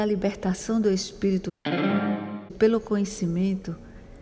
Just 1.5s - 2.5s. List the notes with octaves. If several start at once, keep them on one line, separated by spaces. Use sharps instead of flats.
D3
F3
D3
G3
G#2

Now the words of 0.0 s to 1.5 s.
a libertação do espírito